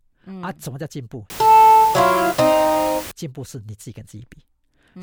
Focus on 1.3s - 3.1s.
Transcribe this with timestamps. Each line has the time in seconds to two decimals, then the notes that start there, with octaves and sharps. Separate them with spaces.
1.40 A4
1.95 F#3 E4 F4
2.38 C4 D#4